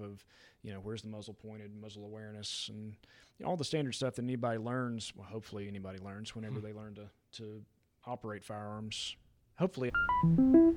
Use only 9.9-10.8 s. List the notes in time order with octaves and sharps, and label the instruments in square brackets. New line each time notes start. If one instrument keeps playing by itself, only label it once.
[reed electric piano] F6
B5
E3
C4
E4